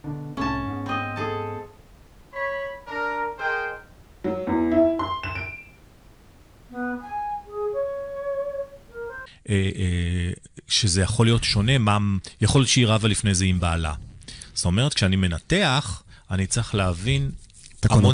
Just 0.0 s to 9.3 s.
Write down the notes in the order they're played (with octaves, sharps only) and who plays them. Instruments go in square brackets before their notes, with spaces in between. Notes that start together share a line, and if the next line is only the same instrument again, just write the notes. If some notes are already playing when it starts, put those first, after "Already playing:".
[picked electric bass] B2 D3
[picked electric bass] C2 A2 C3 [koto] C#4 A5
[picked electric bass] G#2 B3
[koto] C4 D#5
G#4 A4 A5
[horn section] C#5 B5
D4 A#4
G#4 A#4 C5 D#5 G5
[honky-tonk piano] F#3
E2
E4
C6
E7
D7
[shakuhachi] B3
G#5
G#4
C#5
A#4
C5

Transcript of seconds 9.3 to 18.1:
אה, אה, שזה יכול להיות שונה, מה, יכול להיות שהיא רבה לפני זה עם בעלה. זאת אומרת, כשאני מנתח, אני צריך להבין המון.